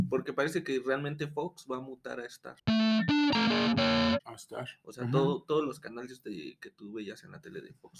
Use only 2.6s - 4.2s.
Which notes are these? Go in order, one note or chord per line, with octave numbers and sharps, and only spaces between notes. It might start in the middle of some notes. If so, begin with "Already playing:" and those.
A3
D4
A3 A#5
A#3 G#4
A#3 C#5